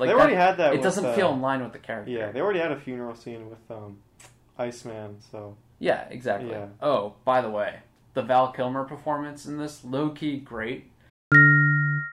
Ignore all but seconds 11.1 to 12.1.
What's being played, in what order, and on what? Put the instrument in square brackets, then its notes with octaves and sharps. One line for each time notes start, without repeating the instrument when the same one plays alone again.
[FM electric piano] D3 [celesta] F6 A#6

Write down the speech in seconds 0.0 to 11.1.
Like They already that- had that It with, doesn't uh, feel in line with the character. yeah, they already had a funeral scene with um, Iceman. So Yeah, exactly. Yeah. Oh, by the way, the Val Kilmer performance in this low key great.